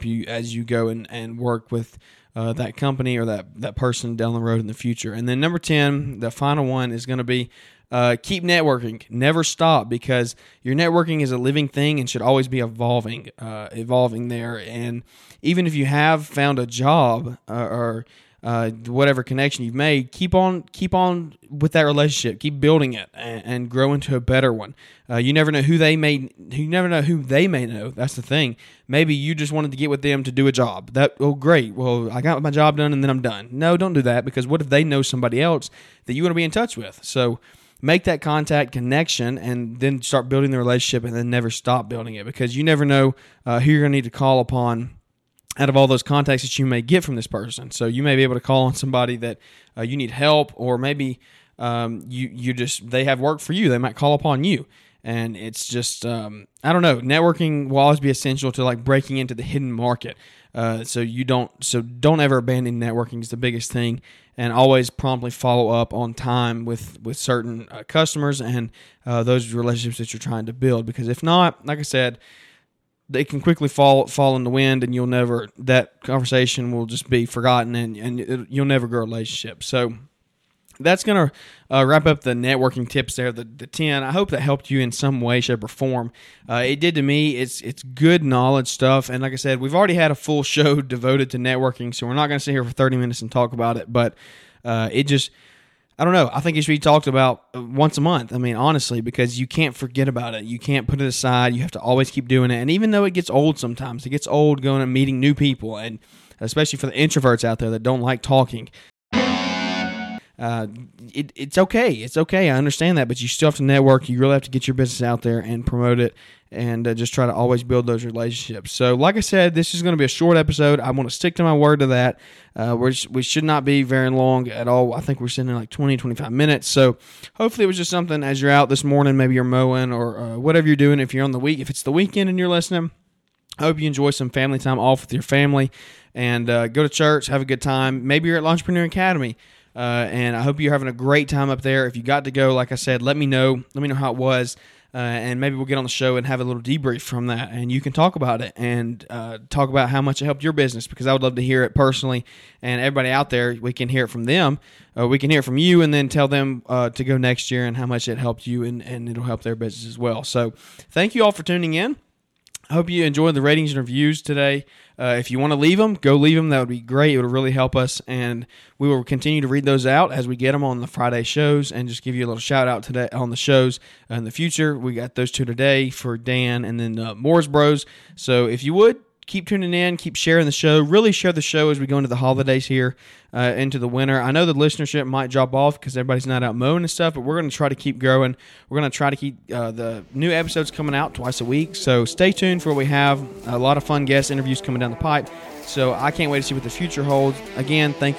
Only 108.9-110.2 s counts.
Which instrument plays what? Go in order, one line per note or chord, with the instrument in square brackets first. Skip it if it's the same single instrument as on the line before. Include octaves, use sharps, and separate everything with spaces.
[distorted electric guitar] F#2 [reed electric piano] A3 [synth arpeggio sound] B3 C4 [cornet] F#5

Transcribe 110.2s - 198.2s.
uh, it, it's okay. It's okay. I understand that, but you still have to network. You really have to get your business out there and promote it, and uh, just try to always build those relationships. So, like I said, this is going to be a short episode. I want to stick to my word to that. Uh, we we should not be very long at all. I think we're sitting in like 20, 25 minutes. So, hopefully, it was just something as you're out this morning. Maybe you're mowing or uh, whatever you're doing. If you're on the week, if it's the weekend and you're listening. I hope you enjoy some family time off with your family and uh, go to church, have a good time. Maybe you're at Lawnpreneur Academy Uh, and I hope you're having a great time up there. If you got to go, like I said, let me know. Let me know how it was. Uh, and maybe we'll get on the show and have a little debrief from that, and you can talk about it and uh, talk about how much it helped your business because I would love to hear it personally. And everybody out there, we can hear it from them, uh, we can hear it from you, and then tell them uh, to go next year and how much it helped you, and, and it'll help their business as well. So, thank you all for tuning in. I hope you enjoyed the ratings and reviews today. Uh, if you want to leave them, go leave them. That would be great. It would really help us, and we will continue to read those out as we get them on the Friday shows, and just give you a little shout out today on the shows in the future. We got those two today for Dan, and then uh, Moore's Bros. So if you would keep tuning in, keep sharing the show. Really share the show as we go into the holidays here, uh, into the winter. I know the listenership might drop off because everybody's not out mowing and stuff, but we're going to try to keep growing. We're going to try to keep uh, the new episodes coming out twice a week. So stay tuned for what we have. A lot of fun guest interviews coming down the pipe. So I can't wait to see what the future holds. Again, thank